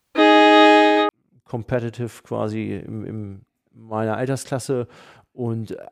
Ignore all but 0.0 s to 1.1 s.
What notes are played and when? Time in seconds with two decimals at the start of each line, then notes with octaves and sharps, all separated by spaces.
0.16 D#4 G#4